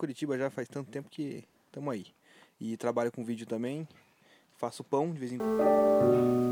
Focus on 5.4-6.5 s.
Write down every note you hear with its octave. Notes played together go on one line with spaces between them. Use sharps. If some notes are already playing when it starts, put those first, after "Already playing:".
Already playing: A3 G4
D4 G4
B2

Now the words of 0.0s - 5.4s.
Curitiba já faz tanto tempo que estamos aí. E trabalho com vídeo também. Faço pão de vez em